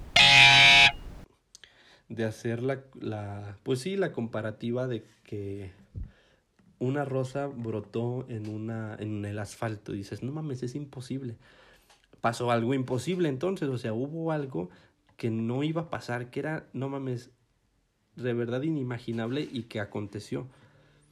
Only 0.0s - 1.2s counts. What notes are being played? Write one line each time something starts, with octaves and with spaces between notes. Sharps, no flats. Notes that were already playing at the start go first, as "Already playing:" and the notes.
F5 G#5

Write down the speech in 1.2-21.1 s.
de hacer la, la, pues sí, la comparativa de que una rosa brotó en, una, en el asfalto. Dices, no mames, es imposible. Pasó algo imposible entonces, o sea, hubo algo que no iba a pasar, que era, no mames, de verdad inimaginable y que aconteció.